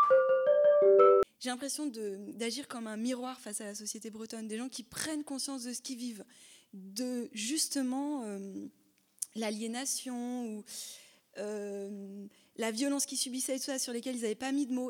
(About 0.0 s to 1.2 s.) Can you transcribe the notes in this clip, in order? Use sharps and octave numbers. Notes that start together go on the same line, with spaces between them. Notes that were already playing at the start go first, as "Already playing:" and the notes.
Already playing: D6
C5
C5
D5
D5
G4
B4 E6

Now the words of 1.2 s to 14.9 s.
j'ai l'impression d'agir comme un miroir face à la société bretonne, des gens qui prennent conscience de ce qu'ils vivent, de justement euh, l'aliénation ou euh, la violence qu'ils subissaient et tout ça, sur lesquels ils n'avaient pas mis de mots,